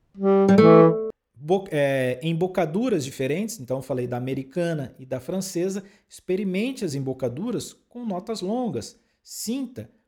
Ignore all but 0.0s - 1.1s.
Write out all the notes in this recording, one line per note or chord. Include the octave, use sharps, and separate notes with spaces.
G3
G3
E3 A3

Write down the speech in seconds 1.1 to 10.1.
Bo é, embocaduras diferentes, então falei da americana e da francesa, experimente as embocaduras com notas longas. Sinta